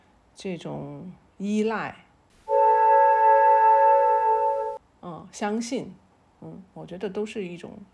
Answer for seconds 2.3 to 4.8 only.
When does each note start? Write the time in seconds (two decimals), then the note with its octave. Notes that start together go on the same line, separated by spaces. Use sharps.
2.49 A4 B4 C#5 A5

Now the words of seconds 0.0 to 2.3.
这种依赖，